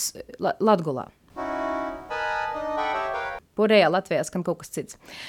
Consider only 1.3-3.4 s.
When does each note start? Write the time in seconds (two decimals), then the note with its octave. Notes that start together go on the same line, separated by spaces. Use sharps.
1.37 C#4 D#4 E4 F#4
2.10 A#4 B4 D#5 G#5 A5 B5
2.54 D4 D#4 D#5
2.77 A4 D#5 F#5 G5 B5 C#6
2.93 G4 C#5 E5
3.13 A#4 B4 C#5 F5 G5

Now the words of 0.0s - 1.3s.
Latgulā.